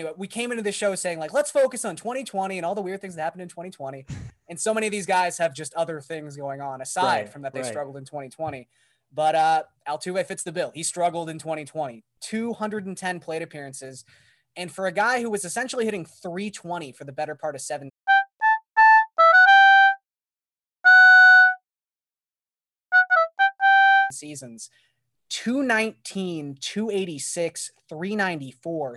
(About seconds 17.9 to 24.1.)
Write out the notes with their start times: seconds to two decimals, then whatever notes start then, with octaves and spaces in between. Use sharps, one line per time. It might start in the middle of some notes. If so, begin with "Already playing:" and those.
18.08 G5
18.43 A5
18.78 A5
19.19 E5
19.33 F#5
19.47 G5
20.85 F#5
22.93 F#5
23.11 F#5
23.16 E5
23.39 G5
23.62 G5